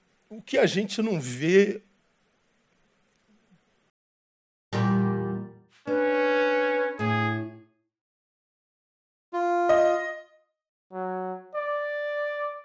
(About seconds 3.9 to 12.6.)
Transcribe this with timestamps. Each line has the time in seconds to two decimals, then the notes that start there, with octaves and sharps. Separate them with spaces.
4.73 E2 A#2 G3
5.87 C#4 D4 B4
6.99 A2 G#4
9.33 F4
9.69 D#5
10.93 F#3
11.55 D5